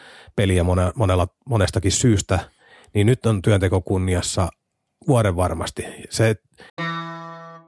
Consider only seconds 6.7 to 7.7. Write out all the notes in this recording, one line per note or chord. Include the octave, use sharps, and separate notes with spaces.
E3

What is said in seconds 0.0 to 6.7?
peliä monella, monestakin syystä, niin nyt on työnteko kunniassa vuoden varmasti. Se,